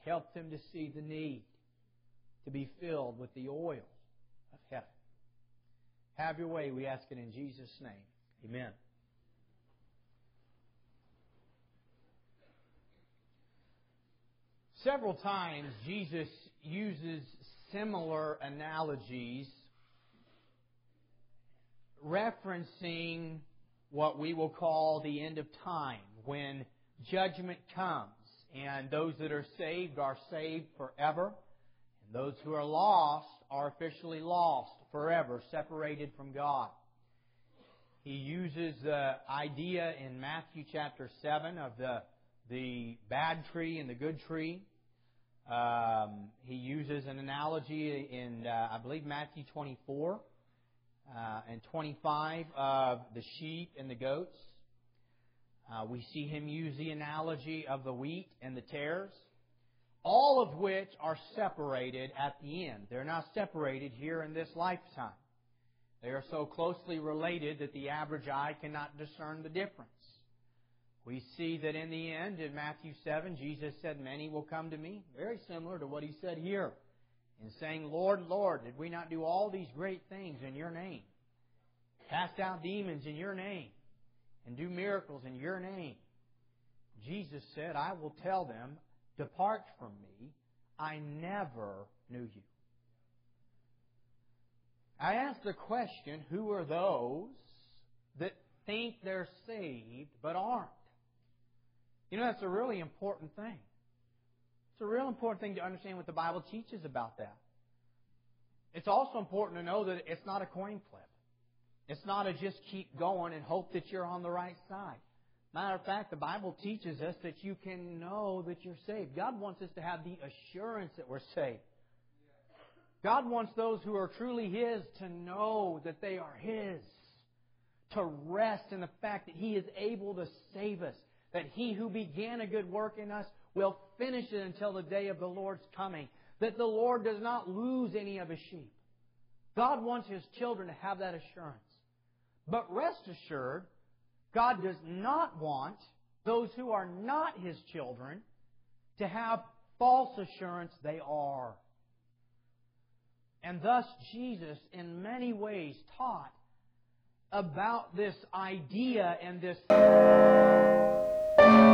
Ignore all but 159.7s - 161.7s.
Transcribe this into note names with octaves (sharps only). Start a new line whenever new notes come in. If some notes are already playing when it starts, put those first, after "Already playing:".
Already playing: D3 F3 G#3 C4 D#5
C#3 F#3 A3 D5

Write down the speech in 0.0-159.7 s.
help them to see the need to be filled with the oil of heaven. Have your way, we ask it in Jesus' name. Amen. Several times Jesus uses similar analogies referencing what we will call the end of time, when judgment comes, and those that are saved are saved forever, and those who are lost are officially lost forever, separated from God. He uses the idea in Matthew chapter 7 of the, the bad tree and the good tree. Um, he uses an analogy in, uh, I believe, Matthew 24 uh, and 25 of the sheep and the goats. Uh, we see him use the analogy of the wheat and the tares, all of which are separated at the end. They're not separated here in this lifetime. They are so closely related that the average eye cannot discern the difference. We see that in the end, in Matthew 7, Jesus said, Many will come to me. Very similar to what he said here in saying, Lord, Lord, did we not do all these great things in your name? Cast out demons in your name and do miracles in your name. Jesus said, I will tell them, Depart from me. I never knew you. I ask the question, who are those that think they're saved but aren't? You know, that's a really important thing. It's a real important thing to understand what the Bible teaches about that. It's also important to know that it's not a coin flip. It's not a just keep going and hope that you're on the right side. Matter of fact, the Bible teaches us that you can know that you're saved. God wants us to have the assurance that we're saved. God wants those who are truly His to know that they are His. To rest in the fact that He is able to save us. That He who began a good work in us will finish it until the day of the Lord's coming. That the Lord does not lose any of His sheep. God wants His children to have that assurance. But rest assured, God does not want those who are not His children to have false assurance they are. And thus, Jesus, in many ways, taught about this idea and this